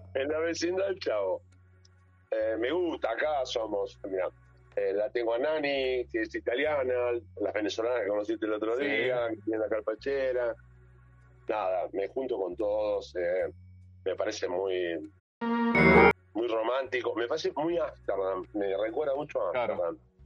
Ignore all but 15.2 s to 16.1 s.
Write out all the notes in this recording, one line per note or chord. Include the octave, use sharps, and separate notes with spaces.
A#3
D#2 E3 F#3 G3 A#3 C7 C#7
G#4 A#4 G5